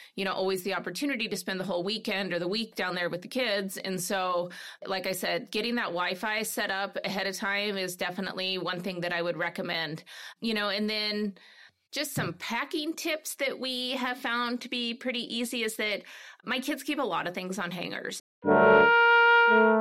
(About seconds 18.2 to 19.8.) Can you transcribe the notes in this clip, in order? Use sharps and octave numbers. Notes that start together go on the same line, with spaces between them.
G2 D3 F#3 A3 A#4
A3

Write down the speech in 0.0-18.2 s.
you know, always the opportunity to spend the whole weekend or the week down there with the kids. And so, like I said, getting that Wi-Fi set up ahead of time is definitely one thing that I would recommend, you know, and then just some packing tips that we have found to be pretty easy is that my kids keep a lot of things on hangers.